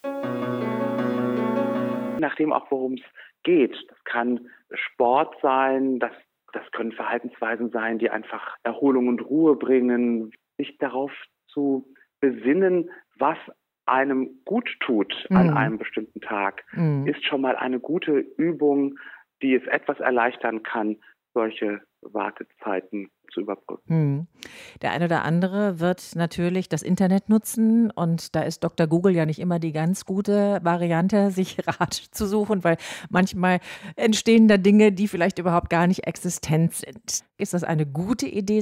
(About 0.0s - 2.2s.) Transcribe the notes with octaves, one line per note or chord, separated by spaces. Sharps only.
C#4
B2
B2
A3
C#4
B2
B2
A3
C#4
B2
B2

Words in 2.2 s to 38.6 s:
nachdem auch, worum es geht. Das kann Sport sein, das, das können Verhaltensweisen sein, die einfach Erholung und Ruhe bringen, sich darauf zu besinnen, was einem gut tut mhm. an einem bestimmten Tag, mhm. ist schon mal eine gute Übung, die es etwas erleichtern kann, solche Wartezeiten zu überbrücken. Hm. Der eine oder andere wird natürlich das Internet nutzen und da ist Dr. Google ja nicht immer die ganz gute Variante, sich Rat zu suchen, weil manchmal entstehen da Dinge, die vielleicht überhaupt gar nicht existent sind. Ist das eine gute Idee,